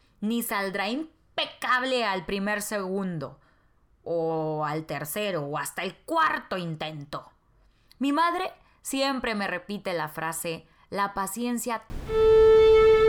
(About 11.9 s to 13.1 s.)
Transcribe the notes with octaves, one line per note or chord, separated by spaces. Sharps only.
A4